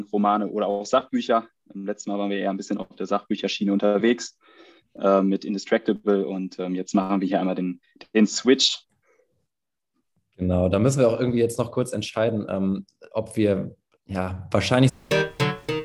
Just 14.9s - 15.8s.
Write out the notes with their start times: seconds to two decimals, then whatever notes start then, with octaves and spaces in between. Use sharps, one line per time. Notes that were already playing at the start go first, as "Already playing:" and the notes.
15.11 D#3 G3
15.40 D3 F#3
15.69 D#3